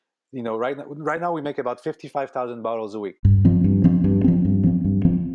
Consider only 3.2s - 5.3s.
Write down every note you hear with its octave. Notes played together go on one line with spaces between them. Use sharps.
G2
F3 C4
G2
F3 C4
G2
F3 C4
G2
F3 C4
G2
F3 C4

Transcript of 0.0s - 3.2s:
you know, right now, right now we make about 55,000 bottles a week.